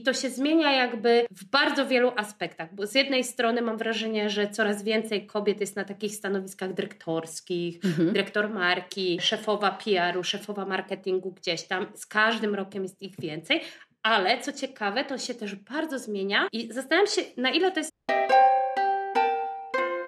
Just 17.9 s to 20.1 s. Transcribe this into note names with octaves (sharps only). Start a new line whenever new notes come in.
G4 D#5 E5 G5
C5 C#5 G5
G4
A#4 G5 A5
F4 C5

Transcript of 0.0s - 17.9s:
to się zmienia jakby w bardzo wielu aspektach, bo z jednej strony mam wrażenie, że coraz więcej kobiet jest na takich stanowiskach dyrektorskich, mhm. dyrektor marki, szefowa PR-u, szefowa marketingu gdzieś tam, z każdym rokiem jest ich więcej, ale co ciekawe, to się też bardzo zmienia i zastanawiam się, na ile to jest